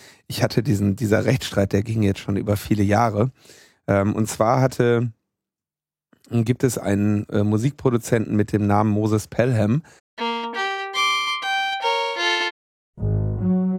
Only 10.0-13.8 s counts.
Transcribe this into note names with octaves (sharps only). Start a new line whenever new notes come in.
A#3
G4
C6 D6
G5
A#4 C#5
F4 A4
G#1
F#3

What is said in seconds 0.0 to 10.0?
ich hatte diesen, dieser Rechtsstreit, der ging jetzt schon über viele Jahre. Ähm, und zwar hatte gibt es einen äh, Musikproduzenten mit dem Namen Moses Pelham.